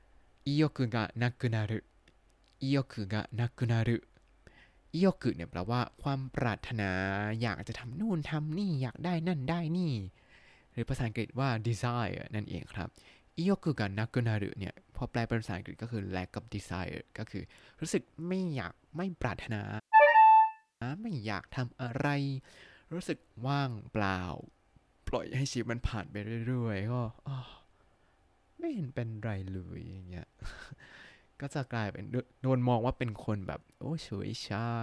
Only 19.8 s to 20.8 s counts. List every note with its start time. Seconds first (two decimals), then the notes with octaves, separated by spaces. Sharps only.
19.94 A5
20.00 D5
20.07 A#5
20.14 A5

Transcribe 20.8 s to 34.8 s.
ไม่อยากทำอะไรรู้สึกว่างเปล่าปล่อยให้ชีวิตมันผ่านไปเรื่อยๆ ก็ไม่เห็นเป็นไรเลยอย่างเงี้ยก็จะกลายเป็นโดนมองว่าเป็นคนแบบ โอ้เฉยชา